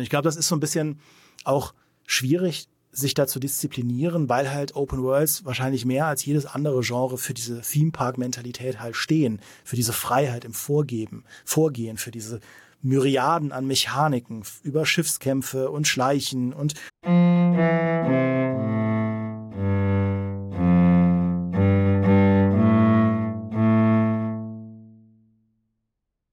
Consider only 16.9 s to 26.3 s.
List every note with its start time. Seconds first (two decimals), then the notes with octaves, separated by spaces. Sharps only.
17.04 F3
17.54 E3
18.04 C3
18.54 A2
19.54 G2
20.54 F2
21.54 G2
22.03 G2
22.54 A2
23.54 A2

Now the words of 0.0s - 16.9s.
Ich glaube, das ist so ein bisschen auch schwierig, sich da zu disziplinieren, weil halt Open Worlds wahrscheinlich mehr als jedes andere Genre für diese Theme Park Mentalität halt stehen, für diese Freiheit im Vorgeben, Vorgehen, für diese Myriaden an Mechaniken über Schiffskämpfe und Schleichen und